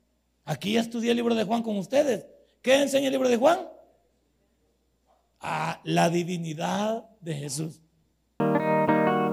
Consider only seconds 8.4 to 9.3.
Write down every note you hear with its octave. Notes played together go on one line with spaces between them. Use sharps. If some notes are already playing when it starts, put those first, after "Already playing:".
Already playing: D#3 G3 A#3
D4
D#4
D#3 G3 A#3 D#4
F#4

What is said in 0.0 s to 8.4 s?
Aquí estudié el libro de Juan con ustedes. ¿Qué enseña el libro de Juan? A la divinidad de Jesús.